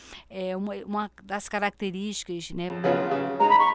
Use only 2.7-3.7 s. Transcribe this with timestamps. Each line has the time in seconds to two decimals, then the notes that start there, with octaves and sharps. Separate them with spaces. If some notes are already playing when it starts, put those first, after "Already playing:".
Already playing: F2 C#3
2.84 C#3 F#3 B3 F4
3.11 C#3
3.40 G#3 D#4 A#5
3.50 B5
3.59 C#6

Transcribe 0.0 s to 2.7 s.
É uma, uma das características, né?